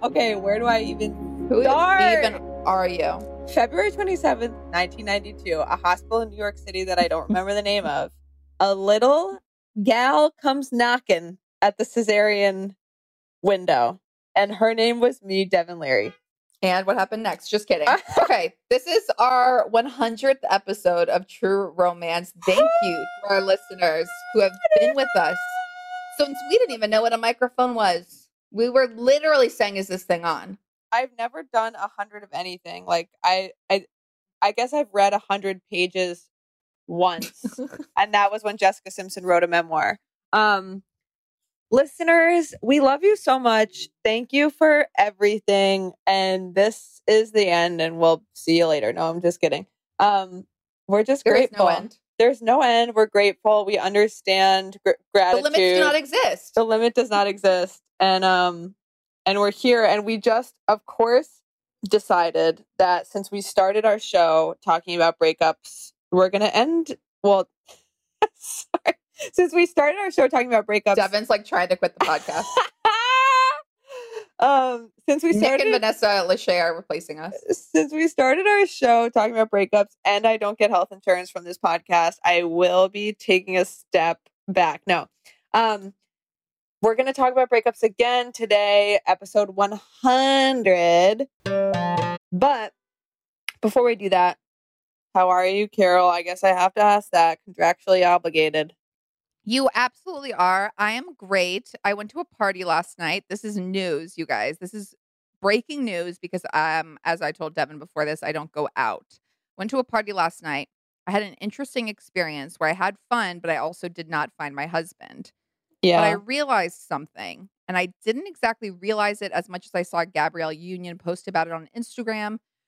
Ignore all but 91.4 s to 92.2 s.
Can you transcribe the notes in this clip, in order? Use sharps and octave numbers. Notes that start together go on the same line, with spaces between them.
G3
F3
E3
F3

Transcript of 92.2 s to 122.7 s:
But before we do that, how are you, Carol? I guess I have to ask that. Contractually obligated. You absolutely are. I am great. I went to a party last night. This is news, you guys. This is breaking news because um as I told Devin before this, I don't go out. Went to a party last night. I had an interesting experience where I had fun, but I also did not find my husband. Yeah. But I realized something, and I didn't exactly realize it as much as I saw Gabrielle Union post about it on Instagram.